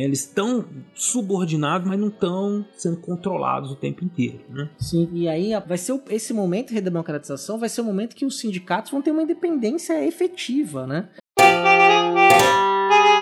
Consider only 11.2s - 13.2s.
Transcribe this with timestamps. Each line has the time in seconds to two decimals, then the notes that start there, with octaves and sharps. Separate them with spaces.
11.38 F3 G4
11.64 G4
11.78 G4
11.89 G#4
12.14 G4
12.30 F3
12.39 G3
12.90 G#4
13.03 G#4